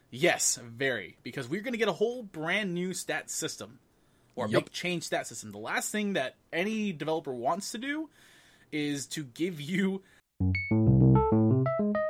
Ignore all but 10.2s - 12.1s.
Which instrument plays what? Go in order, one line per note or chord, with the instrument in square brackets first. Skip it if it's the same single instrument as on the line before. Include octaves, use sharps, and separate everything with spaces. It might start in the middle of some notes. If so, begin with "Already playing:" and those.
[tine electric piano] F#2
C#7
A2
C2
C2
A4
A2
C3
E5
G#3
D#5